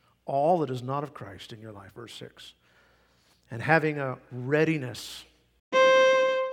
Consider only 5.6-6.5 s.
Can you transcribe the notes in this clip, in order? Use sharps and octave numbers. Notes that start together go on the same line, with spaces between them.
C5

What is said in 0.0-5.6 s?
all that is not of Christ in your life. Verse 6. And having a readiness